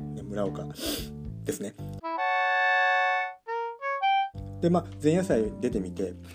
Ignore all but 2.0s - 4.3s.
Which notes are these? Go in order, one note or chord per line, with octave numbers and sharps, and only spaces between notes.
E4
C#5 F#5 A5
A#4
C#5
G5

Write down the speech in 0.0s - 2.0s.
村岡ですね。